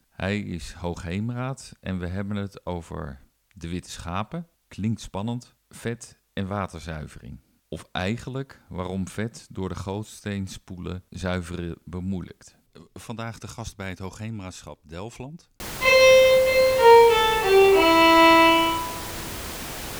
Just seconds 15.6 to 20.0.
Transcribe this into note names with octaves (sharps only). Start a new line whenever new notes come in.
C5
C5
A#4
A4
G4
E4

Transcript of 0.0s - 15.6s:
Hij is hoogheemraad en we hebben het over de witte schapen, klinkt spannend, vet en waterzuivering. Of eigenlijk waarom vet door de gootsteenspoelen zuiveren bemoeilijkt. Vandaag de gast bij het Hoogheemraadschap Delftland.